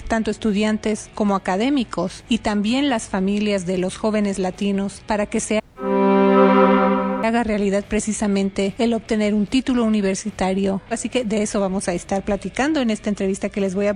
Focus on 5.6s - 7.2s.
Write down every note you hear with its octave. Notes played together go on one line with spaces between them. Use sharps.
G3 C4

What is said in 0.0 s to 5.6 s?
tanto estudiantes como académicos, y también las familias de los jóvenes latinos, para que se